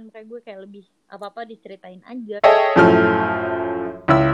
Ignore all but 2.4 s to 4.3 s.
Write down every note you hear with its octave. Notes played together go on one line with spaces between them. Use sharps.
G#4 A4 C#5 D#5 E5 G5
F#2 A2 F3 A3 F6
C#2 E4 E6